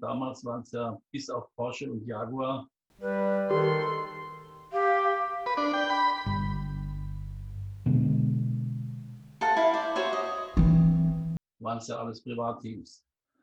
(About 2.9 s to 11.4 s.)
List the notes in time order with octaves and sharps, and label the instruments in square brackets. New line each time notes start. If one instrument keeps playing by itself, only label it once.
[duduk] G3 [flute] B4
[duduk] D#3 [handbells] G4 [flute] A4 [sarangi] C6
[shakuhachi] G4 [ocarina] F5
[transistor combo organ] B4
D4
G5
B5
[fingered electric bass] G1
B2 D3 G#3
[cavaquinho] A4 C5 F5 F#5
E4 F5
C5 D5
F#4 C5 C#5 E5
D#5
[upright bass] E3 C4